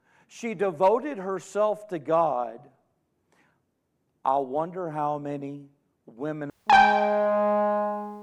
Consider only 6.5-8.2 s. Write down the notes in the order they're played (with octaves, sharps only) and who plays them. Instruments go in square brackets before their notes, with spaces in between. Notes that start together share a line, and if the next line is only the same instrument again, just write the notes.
[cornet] G#3 [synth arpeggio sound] G5 G#5